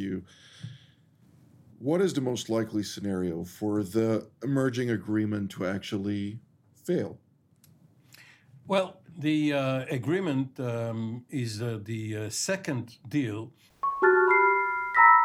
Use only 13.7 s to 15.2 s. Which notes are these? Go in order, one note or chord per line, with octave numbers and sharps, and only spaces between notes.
C#6
F#4 G4 A5 F6 F#6 A6
B5 F6 C7
A#5 B5 E6 A#6 B6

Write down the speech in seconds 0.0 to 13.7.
you what is the most likely scenario for the emerging agreement to actually fail? Well, the uh, agreement um, is uh, the uh, second deal